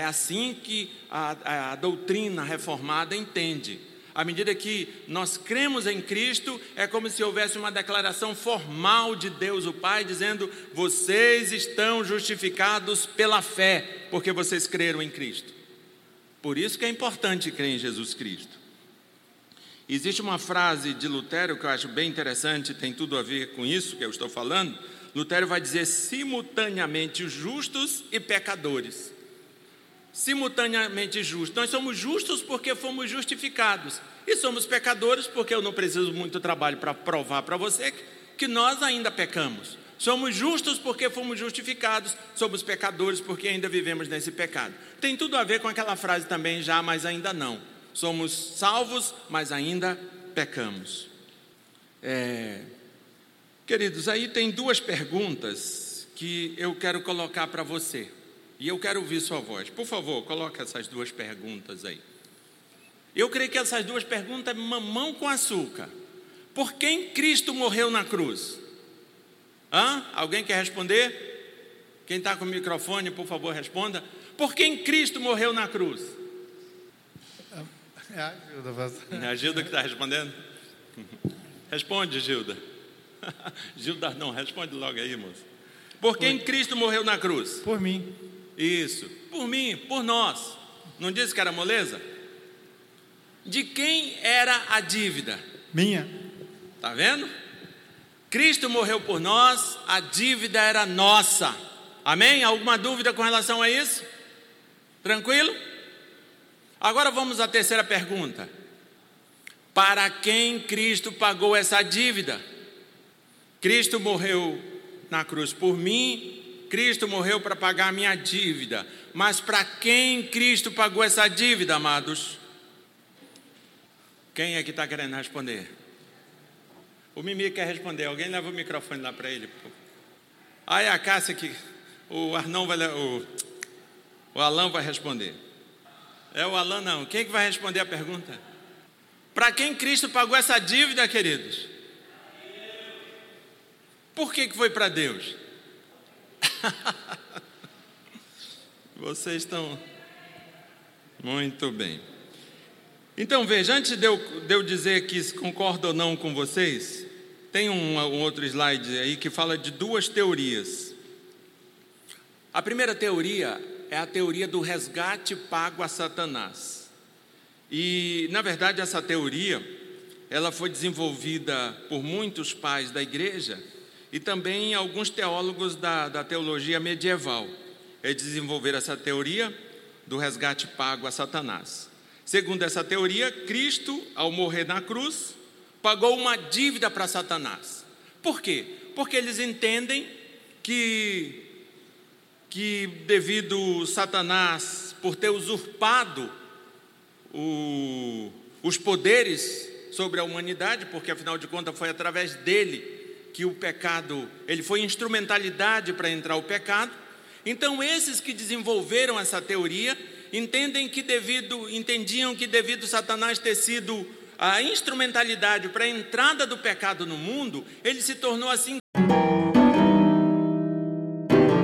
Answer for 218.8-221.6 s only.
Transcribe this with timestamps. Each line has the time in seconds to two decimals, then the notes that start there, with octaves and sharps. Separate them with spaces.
218.95 C#3 F#3 G3
219.09 F#2 E3 A#4 G5
219.54 B3 D4 E4 B4 C#5 E5
219.74 E3 G3 D#4
221.30 B2 D#3 C4 D4 E4 G4
221.49 D3 F3